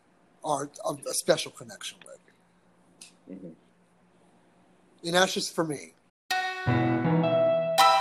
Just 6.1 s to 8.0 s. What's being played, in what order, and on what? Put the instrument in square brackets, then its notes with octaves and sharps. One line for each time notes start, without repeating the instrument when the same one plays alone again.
[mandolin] F#4
[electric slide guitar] B2 B3 E4
E3 D#4
E5
[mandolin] G5 B5 E6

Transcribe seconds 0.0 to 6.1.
or a, a special connection with. Mhm. And that's just for me.